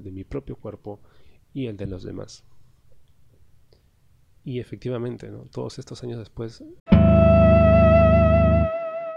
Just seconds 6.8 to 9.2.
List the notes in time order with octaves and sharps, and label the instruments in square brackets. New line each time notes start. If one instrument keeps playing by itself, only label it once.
[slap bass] D#2 G#2 F#3 [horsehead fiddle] E5